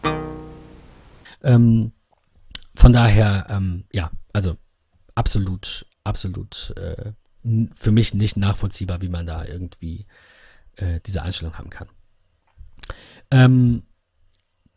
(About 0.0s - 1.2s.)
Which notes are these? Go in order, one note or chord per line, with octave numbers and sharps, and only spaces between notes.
B1 D#3 D6 D#6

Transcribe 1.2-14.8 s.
Ähm, von daher, ähm, ja, also absolut, absolut äh, für mich nicht nachvollziehbar, wie man da irgendwie äh, diese Einstellung haben kann. Ähm,